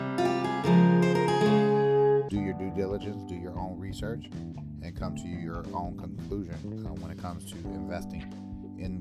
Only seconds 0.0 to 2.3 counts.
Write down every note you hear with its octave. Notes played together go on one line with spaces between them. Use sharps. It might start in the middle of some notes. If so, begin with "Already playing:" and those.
Already playing: C3 G3
F4
G4
G#4
C#3 F3 G#3 A#4
C5
A#4
G#4
C#3 G#3